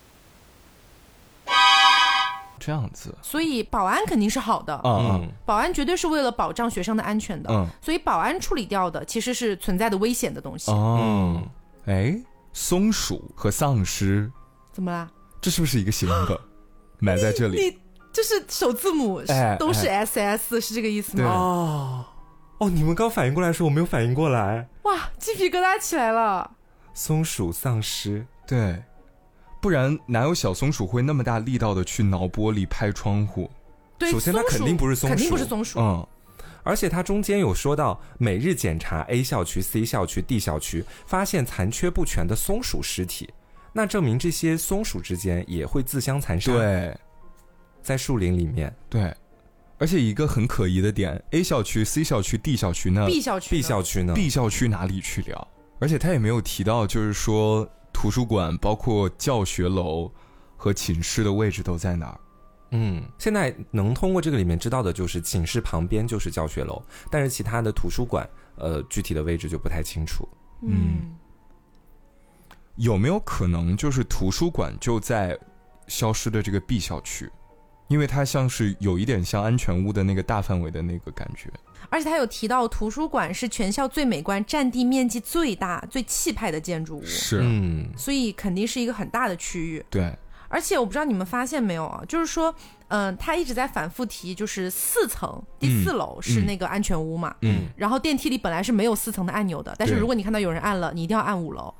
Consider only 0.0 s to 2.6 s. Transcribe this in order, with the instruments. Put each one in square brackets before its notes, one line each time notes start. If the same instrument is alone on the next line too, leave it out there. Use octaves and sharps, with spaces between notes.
[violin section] G5 B5 C#6 D#6 G6 G#6